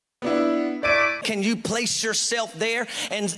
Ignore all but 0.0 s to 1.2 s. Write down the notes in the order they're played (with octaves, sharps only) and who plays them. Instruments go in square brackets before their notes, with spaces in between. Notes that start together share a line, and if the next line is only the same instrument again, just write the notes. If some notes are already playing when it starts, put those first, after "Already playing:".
[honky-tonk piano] B3 D4 E4
[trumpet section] A3 E4 D6 [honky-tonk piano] D5 D#7